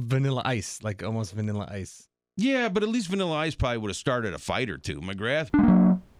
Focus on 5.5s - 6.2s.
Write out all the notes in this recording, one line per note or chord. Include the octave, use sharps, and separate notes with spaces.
F#3 G#3 A#3 D4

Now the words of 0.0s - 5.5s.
vanilla ice, like almost vanilla ice. Yeah, but at least Vanilla Ice probably would have started a fight or two. McGrath